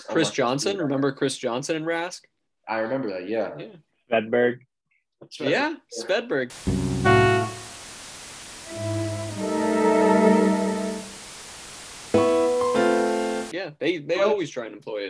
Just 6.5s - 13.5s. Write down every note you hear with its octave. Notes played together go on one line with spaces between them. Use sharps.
C2 F#2
A2 F#4 F5
G#2 E4
G3 A3 D#4 A4 A#4 E5
B3 E4 C#6
C6
A3 C4 F4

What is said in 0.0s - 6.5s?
Chris Ullmark- Johnson, remember Chris Johnson and Rask? I remember that. Yeah. Yeah. Svedberg. Yeah, Svedberg.